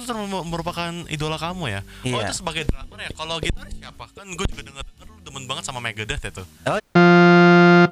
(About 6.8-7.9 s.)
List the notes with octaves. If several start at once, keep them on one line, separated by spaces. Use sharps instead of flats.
F3